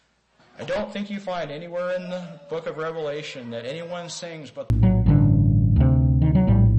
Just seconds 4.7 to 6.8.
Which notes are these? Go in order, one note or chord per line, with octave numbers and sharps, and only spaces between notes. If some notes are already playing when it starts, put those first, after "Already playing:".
Already playing: A#1 A2
F#3
A1 G2 D3
D2 C3
D#3
F#3
A#1 A2 G3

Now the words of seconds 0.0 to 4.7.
I don't think you find anywhere in the book of Revelation that anyone sings but